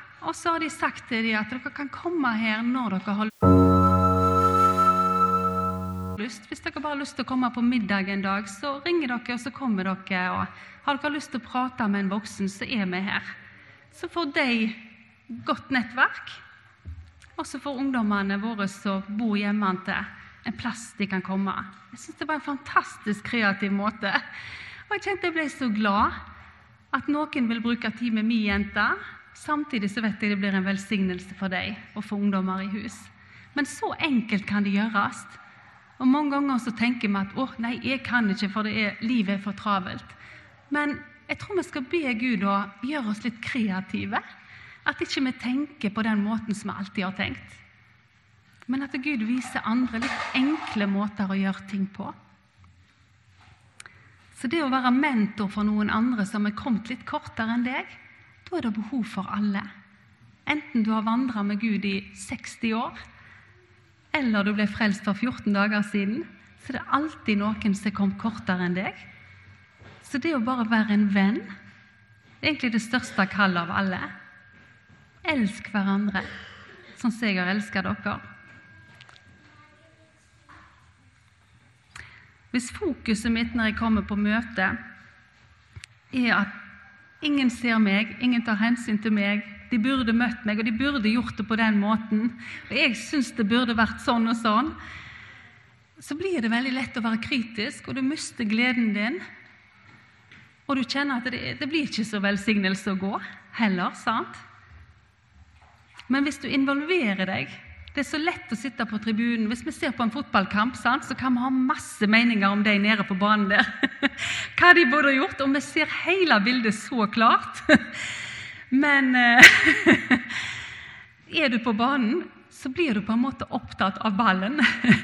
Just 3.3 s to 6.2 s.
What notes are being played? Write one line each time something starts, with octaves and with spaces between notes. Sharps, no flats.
F#2 E6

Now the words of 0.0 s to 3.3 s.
Og så har de sagt til dem at dere kan komme her når dere har